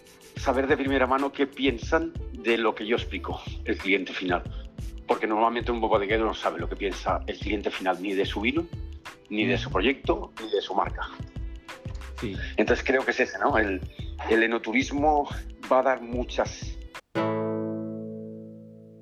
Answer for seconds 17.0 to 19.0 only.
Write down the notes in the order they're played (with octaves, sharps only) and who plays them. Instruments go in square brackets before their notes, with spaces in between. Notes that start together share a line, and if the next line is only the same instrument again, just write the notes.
[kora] A2 E3 A3 E4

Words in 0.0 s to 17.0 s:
saber de primera mano qué piensan de lo que yo explico, el cliente final. Porque normalmente un bodeguero no sabe lo que piensa el cliente final, ni de su vino, ni de su proyecto, ni de su marca. Sí. Entonces creo que es ese, ¿no? El, el enoturismo va a dar muchas